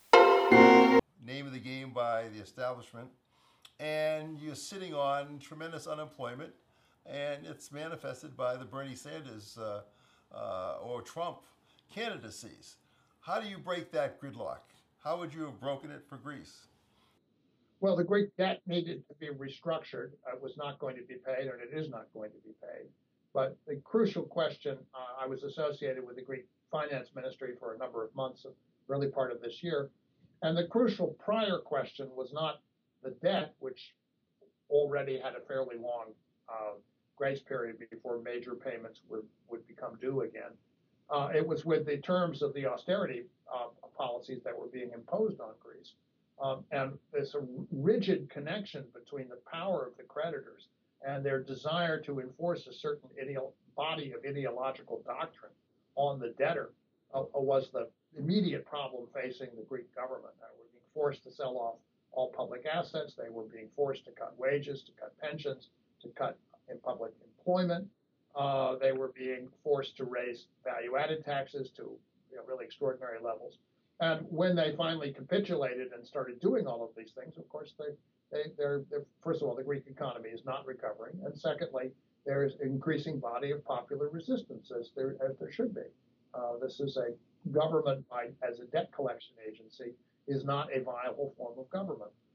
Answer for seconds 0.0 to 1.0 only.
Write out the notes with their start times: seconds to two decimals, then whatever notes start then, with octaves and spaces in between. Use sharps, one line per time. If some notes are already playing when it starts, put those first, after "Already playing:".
0.13 F4 G4 C5
0.51 A#2 C4 F#4 A#4 C7